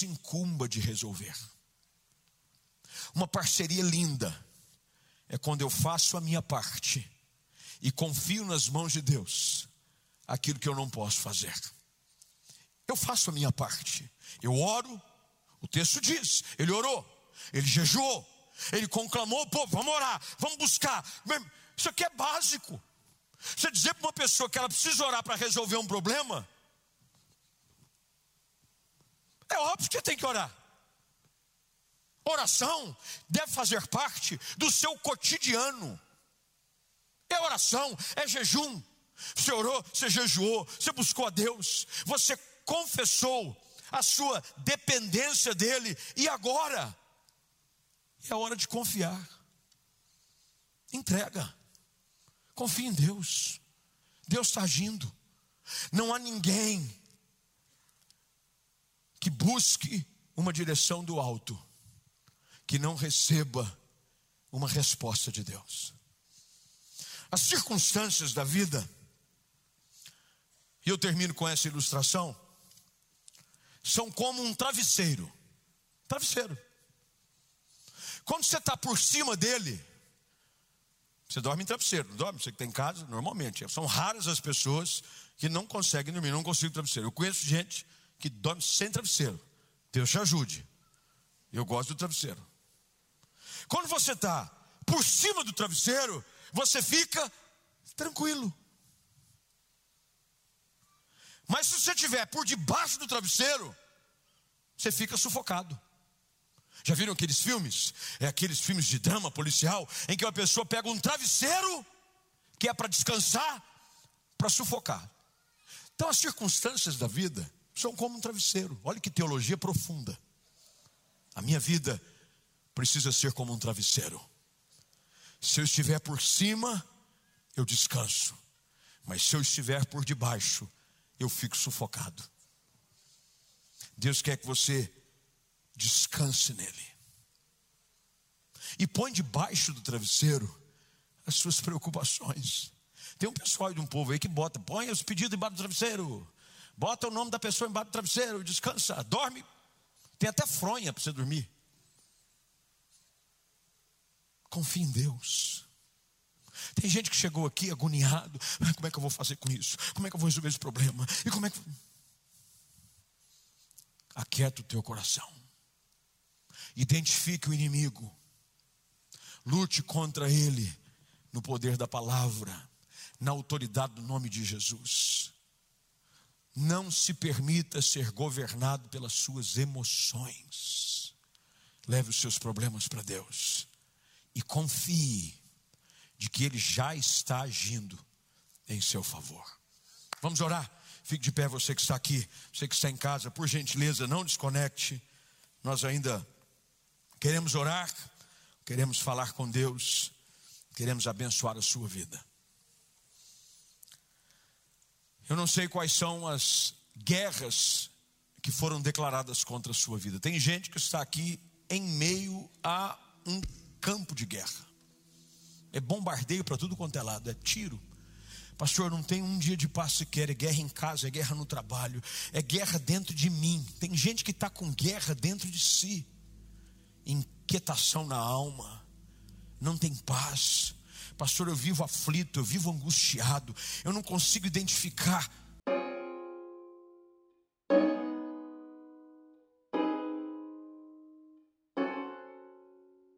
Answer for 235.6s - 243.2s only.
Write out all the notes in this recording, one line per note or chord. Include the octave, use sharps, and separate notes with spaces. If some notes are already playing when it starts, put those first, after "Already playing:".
C4 F4 G#4 C#5
G#3 B3 D#4 G#4 C#5
C4 D#4 G#4 B4
C#4 F#4 A4 C5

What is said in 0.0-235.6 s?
incumba de resolver. Uma parceria linda é quando eu faço a minha parte e confio nas mãos de Deus aquilo que eu não posso fazer. Eu faço a minha parte, eu oro, o texto diz, ele orou, ele jejuou, ele conclamou povo, vamos orar, vamos buscar. Isso aqui é básico. Você dizer para uma pessoa que ela precisa orar para resolver um problema, é óbvio que tem que orar. Oração deve fazer parte do seu cotidiano. É oração, é jejum. Você orou, você jejuou, você buscou a Deus, você confessou a sua dependência dEle, e agora é hora de confiar. Entrega. Confie em Deus. Deus está agindo. Não há ninguém que busque uma direção do alto que não receba uma resposta de Deus. As circunstâncias da vida, e eu termino com essa ilustração, são como um travesseiro. Travesseiro. Quando você está por cima dele, você dorme em travesseiro, não dorme? Você que tem casa, normalmente. São raras as pessoas que não conseguem dormir, não conseguem travesseiro. Eu conheço gente que dorme sem travesseiro. Deus te ajude. Eu gosto do travesseiro. Quando você está por cima do travesseiro, você fica tranquilo. Mas se você estiver por debaixo do travesseiro, você fica sufocado. Já viram aqueles filmes? É aqueles filmes de drama policial em que uma pessoa pega um travesseiro que é para descansar, para sufocar. Então as circunstâncias da vida são como um travesseiro. Olha que teologia profunda. A minha vida precisa ser como um travesseiro. Se eu estiver por cima, eu descanso. Mas se eu estiver por debaixo, eu fico sufocado. Deus quer que você descanse nele. E põe debaixo do travesseiro as suas preocupações. Tem um pessoal de um povo aí que bota, põe os pedidos embaixo do travesseiro, bota o nome da pessoa embaixo do travesseiro, descansa, dorme. Tem até fronha para você dormir. Confie em Deus. Tem gente que chegou aqui agoniado. Ah, como é que eu vou fazer com isso? Como é que eu vou resolver esse problema? E como é que. Aquieta o teu coração. Identifique o inimigo. Lute contra ele no poder da palavra, na autoridade do nome de Jesus. Não se permita ser governado pelas suas emoções. Leve os seus problemas para Deus e confie de que Ele já está agindo em seu favor. Vamos orar. Fique de pé, você que está aqui, você que está em casa, por gentileza, não desconecte. Nós ainda queremos orar, queremos falar com Deus, queremos abençoar a sua vida. Eu não sei quais são as guerras que foram declaradas contra a sua vida. Tem gente que está aqui em meio a um campo de guerra. É bombardeio para tudo quanto é lado, é tiro. Pastor, não tem um dia de paz sequer, é guerra em casa, é guerra no trabalho, é guerra dentro de mim. Tem gente que está com guerra dentro de si, inquietação na alma, não tem paz. Pastor, eu vivo aflito, eu vivo angustiado, eu não consigo identificar.